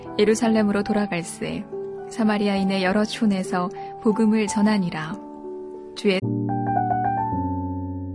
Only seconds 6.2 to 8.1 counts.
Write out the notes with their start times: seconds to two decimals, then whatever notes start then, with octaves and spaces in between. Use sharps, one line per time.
6.22 A#2 G3 D4
6.49 G5
6.67 G5
6.76 F#5
6.90 F#5
7.04 G5
7.17 A5
7.32 F#2 F#3 C4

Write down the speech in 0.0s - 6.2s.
예루살렘으로 돌아갈새 사마리아인의 여러 촌에서 복음을 전하니라. 주의